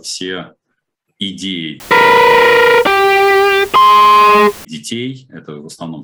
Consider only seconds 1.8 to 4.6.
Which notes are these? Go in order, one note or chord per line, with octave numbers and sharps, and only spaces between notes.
A#4 B4
G4
G#4 C6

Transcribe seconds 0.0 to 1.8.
все идеи